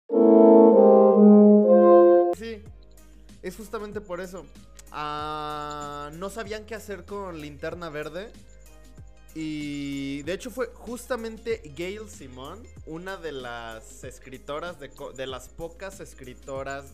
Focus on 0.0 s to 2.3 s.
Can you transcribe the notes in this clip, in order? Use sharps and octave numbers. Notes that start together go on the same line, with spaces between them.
A3 B3 C#4 E4 A4 A#4
G#3 G4 A#4 C5
G#3
F4 C5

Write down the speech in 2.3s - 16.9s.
sí. Es justamente por eso. Ah, no sabían qué hacer con Linterna Verde. Y de hecho fue justamente Gail Simón, una de las escritoras de, las pocas escritoras